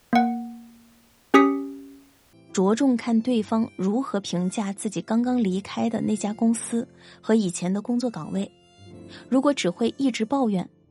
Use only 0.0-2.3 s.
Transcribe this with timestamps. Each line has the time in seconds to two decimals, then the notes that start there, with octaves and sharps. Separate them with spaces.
0.13 A#3 F#5
1.34 C#4 G4 D#6 B6 C#7